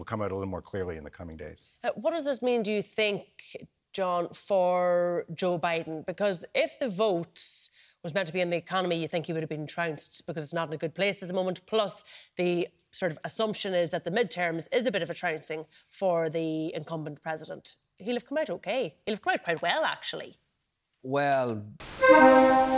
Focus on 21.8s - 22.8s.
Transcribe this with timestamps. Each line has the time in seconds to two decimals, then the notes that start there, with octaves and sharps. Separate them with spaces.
22.01 C5
22.11 D#4
22.20 C4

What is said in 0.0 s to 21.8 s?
will come out a little more clearly in the coming days. Uh, what does this mean? Do you think, John, for Joe Biden? Because if the votes was meant to be in the economy, you think he would have been trounced because it's not in a good place at the moment. Plus, the sort of assumption is that the midterms is a bit of a trouncing for the incumbent president. He'll have come out okay. He'll have come out quite well, actually. Well,